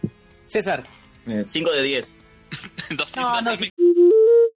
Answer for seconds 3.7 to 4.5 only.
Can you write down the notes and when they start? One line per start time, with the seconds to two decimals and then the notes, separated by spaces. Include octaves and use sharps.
3.79 F4
3.95 F4
4.11 A4
4.27 A#4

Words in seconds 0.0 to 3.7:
César. 5 de 10. Dos y No, no, medio.